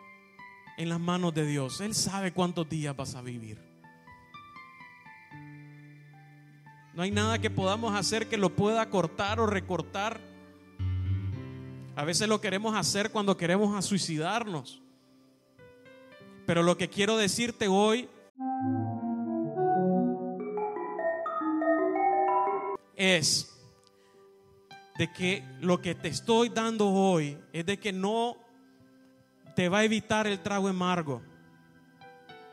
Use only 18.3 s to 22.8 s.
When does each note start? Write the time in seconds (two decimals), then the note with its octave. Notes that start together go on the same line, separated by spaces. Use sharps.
18.38 C4
18.62 A2
18.77 A#3
18.95 A#3
19.24 E4
19.44 D3
19.56 F#4
19.75 F#3
19.93 B3
20.40 G#4
20.57 G#5
20.76 F4
20.99 E5
21.26 D#6
21.41 D#4
21.61 E5
21.78 F#4
21.95 G5
22.13 D#5
22.28 B5
22.47 G4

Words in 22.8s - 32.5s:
es de que lo que te estoy dando hoy es de que no te va a evitar el trago amargo,